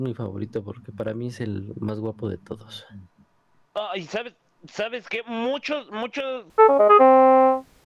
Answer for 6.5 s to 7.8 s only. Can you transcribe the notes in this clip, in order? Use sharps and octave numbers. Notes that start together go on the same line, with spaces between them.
A4
C#4
G#3
G#4
C4